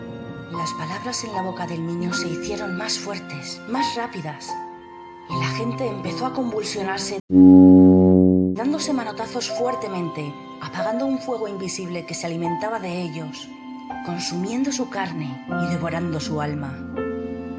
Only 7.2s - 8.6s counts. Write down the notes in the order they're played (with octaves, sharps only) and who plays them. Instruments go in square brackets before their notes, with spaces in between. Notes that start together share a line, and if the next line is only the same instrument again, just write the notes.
[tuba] F#2 [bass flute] C#4